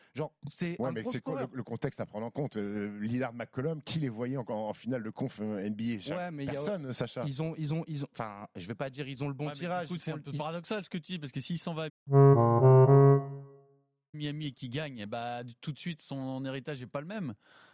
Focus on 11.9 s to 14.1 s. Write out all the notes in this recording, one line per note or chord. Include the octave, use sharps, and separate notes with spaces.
C#3
A#2
C3
C#3